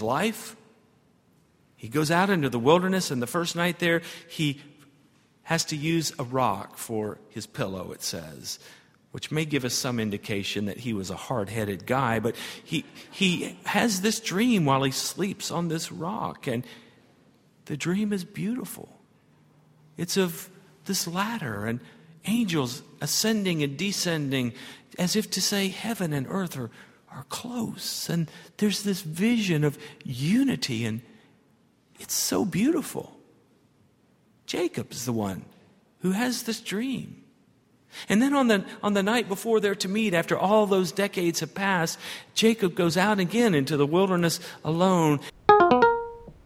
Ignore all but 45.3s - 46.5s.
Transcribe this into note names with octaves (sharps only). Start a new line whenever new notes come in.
G#4
F4
B3
A#4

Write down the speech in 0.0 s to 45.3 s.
life. He goes out into the wilderness, and the first night there, he has to use a rock for his pillow, it says, which may give us some indication that he was a hard headed guy. But he, he has this dream while he sleeps on this rock, and the dream is beautiful. It's of this ladder and angels ascending and descending as if to say heaven and earth are, are close. And there's this vision of unity, and it's so beautiful. Jacob's the one who has this dream. And then on the, on the night before they're to meet, after all those decades have passed, Jacob goes out again into the wilderness alone.